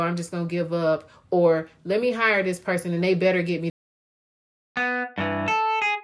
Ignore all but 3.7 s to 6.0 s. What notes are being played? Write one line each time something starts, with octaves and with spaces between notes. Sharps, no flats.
B3
G2 E3
A4
G#4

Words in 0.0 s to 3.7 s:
I'm just going to give up. Or let me hire this person and they better get me